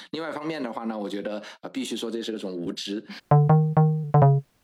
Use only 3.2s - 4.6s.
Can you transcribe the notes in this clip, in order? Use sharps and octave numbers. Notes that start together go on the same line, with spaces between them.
D3
D#3
D#3
D3
D3
C#3